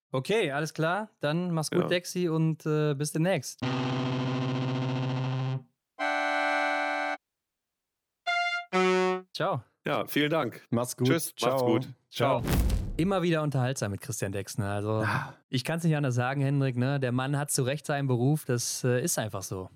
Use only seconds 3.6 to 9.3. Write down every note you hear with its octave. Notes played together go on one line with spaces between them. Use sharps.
C3 B3
D4 E5 F#5 G5 C6
F5
F#3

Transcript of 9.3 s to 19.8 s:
Ciao. Ja, vielen Dank. Mach's gut. Tschüss. Ciao. Macht's gut. Ciao. Ciao immer wieder unterhaltsam mit Christian Dexner. Also ja. ich kann es nicht anders sagen, Hendrik. Ne? Der Mann hat zu Recht seinen Beruf. Das äh, ist einfach so.